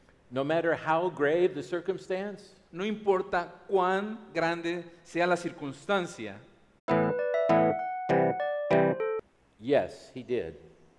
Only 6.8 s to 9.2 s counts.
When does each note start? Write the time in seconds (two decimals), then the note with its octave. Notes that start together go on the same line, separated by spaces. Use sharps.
6.88 A2 E3 B3 E4 B4
7.03 B4
7.19 D5
7.34 E5
7.49 A2 E3 B3 E4 F#5
7.79 F#5
8.09 C3 E3 G3 F#5
8.40 D5
8.70 C3 E3 G3 C5
9.00 A4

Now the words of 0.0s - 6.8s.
No matter how grave the circumstance? No importa cuán grande sea la circunstancia,